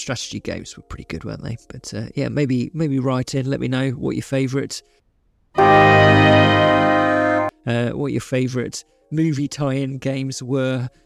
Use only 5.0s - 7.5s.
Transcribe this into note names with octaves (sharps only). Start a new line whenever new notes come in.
G#1 C4 D#4 F4 G4 D#5 B5